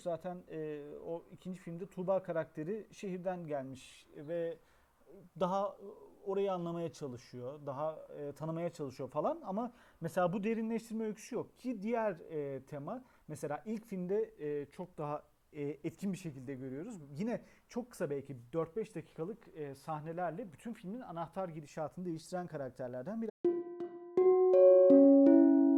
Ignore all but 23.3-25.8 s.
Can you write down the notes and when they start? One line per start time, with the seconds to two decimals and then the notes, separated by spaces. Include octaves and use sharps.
23.45 F4
23.80 F4
24.17 F#4
24.53 C#5
24.90 C#4
25.26 E4